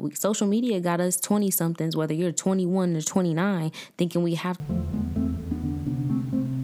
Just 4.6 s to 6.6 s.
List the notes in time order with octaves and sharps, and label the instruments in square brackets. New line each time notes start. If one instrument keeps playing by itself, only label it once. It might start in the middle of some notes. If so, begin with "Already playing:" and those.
Already playing: [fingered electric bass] D3
E2 F3 A3
E2 G#3 B3
E2 A3 C4
E2
B3 D4
D3
C3 B3 D4
C3 A3 C4
C3 A3 C4